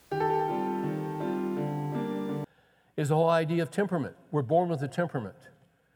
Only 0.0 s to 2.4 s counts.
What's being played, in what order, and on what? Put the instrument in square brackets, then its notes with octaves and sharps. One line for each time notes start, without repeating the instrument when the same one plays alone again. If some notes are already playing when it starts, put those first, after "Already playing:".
[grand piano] D#3 [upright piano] G4
[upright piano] A4
G4
[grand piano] G3 C4 F4
D#3
G3 C4 F4
D3
G3 A#3 D4
D3